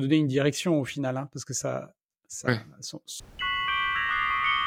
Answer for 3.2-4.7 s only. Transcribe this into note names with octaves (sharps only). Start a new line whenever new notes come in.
C#6 F#6 B6 C7 E7 F#7
C#6 D6 G6 D7 G7
E6 F#6 G#6 A#6 F7
D6 D#6 F#6 A6 C7
C#6
D#6 F#6 C#7 D7 G7